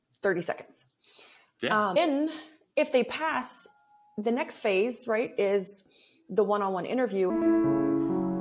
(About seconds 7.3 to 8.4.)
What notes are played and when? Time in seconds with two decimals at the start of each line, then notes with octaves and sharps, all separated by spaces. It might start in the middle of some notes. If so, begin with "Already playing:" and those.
Already playing: A3 E4
7.42 E4
7.64 C#3
7.87 E4
8.09 F#3